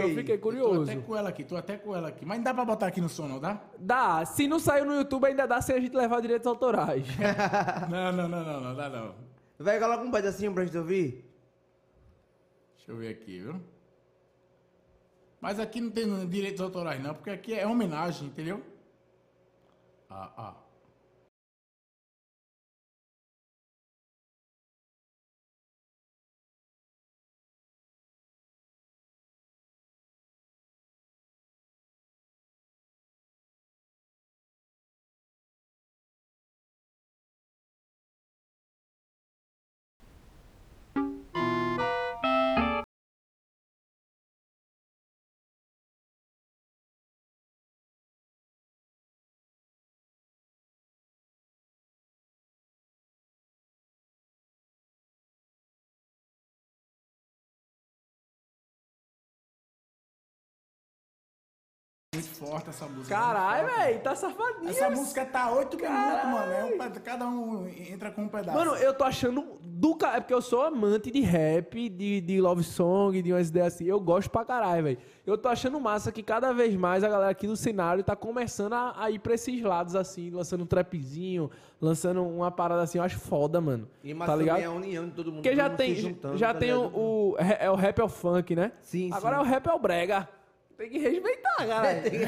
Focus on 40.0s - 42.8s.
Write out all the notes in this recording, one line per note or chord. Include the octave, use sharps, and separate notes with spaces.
C#4 G4
B2 E3 F4 B5
B4 F5 A#5 D6
C4 E5
D2 A#3 G#4 A4 D5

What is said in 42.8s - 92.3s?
Muito forte essa música. Caralho, velho. Tá safadinho. Essa música tá 8 minutos, mano. É um cada um entra com um pedaço. Mano, eu tô achando do ca... É porque eu sou amante de rap, de, de love song, de umas ideias assim. Eu gosto pra caralho, velho. Eu tô achando massa que cada vez mais a galera aqui do cenário tá começando a, a ir pra esses lados assim, lançando um trapzinho, lançando uma parada assim. Eu acho foda, mano. E mas tá também ligado? é a união de todo mundo. Porque todo já mundo tem, se juntando, já tá tem o, o- É o rap é o funk, né? Sim, Agora sim. é o rap é o brega. Tem que respeitar, cara.